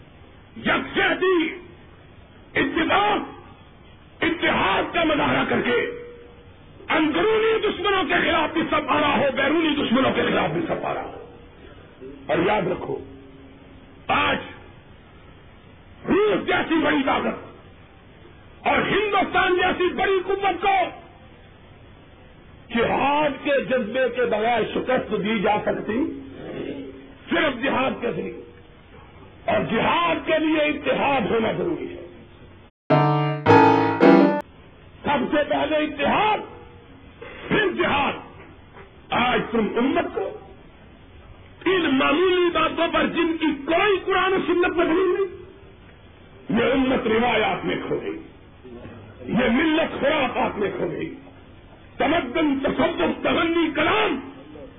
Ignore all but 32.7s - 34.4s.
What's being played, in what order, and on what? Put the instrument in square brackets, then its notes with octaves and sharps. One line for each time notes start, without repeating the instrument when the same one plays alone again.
[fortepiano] D3 D#4
A1 D#3 C#4 A4 G#5
E3 F3 G3 B3 C#4 E4
D4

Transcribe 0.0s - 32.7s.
یکجہتی اتفاق، اتحاد کا مظاہرہ کر کے اندرونی دشمنوں کے خلاف بھی سب آ رہا ہو، بیرونی دشمنوں کے خلاف بھی سب آ رہا ہو۔ اور یاد رکھو آج روس جیسی بڑی طاقت اور ہندوستان جیسی بڑی قوت کو جہاد کے جذبے کے بغیر شکست دی جا سکتی، صرف جہاد کے ذریعے اور جہاد کے لیے اتحاد ہونا ضروری ہے۔